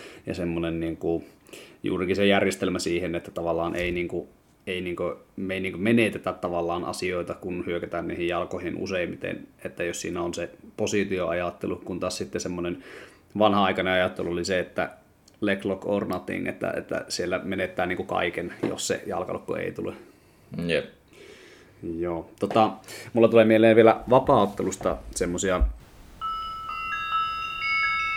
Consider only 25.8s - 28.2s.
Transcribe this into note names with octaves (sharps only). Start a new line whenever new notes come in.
E6
F#7
D#6
G#6
E6
F7
C#7
G#6
E7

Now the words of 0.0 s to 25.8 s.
ja semmoinen niin kuin, juurikin se järjestelmä siihen, että tavallaan ei, niin kuin, ei niin kuin, me ei niin kuin menetetä tavallaan asioita, kun hyökätään niihin jalkoihin useimmiten, että jos siinä on se positioajattelu, kun taas sitten semmoinen vanha-aikainen ajattelu oli se, että leg lock or nothing, että, että siellä menettää niin kuin kaiken, jos se jalkalukko ei tule. Jep. Joo. Tota, mulla tulee mieleen vielä vapauttelusta semmoisia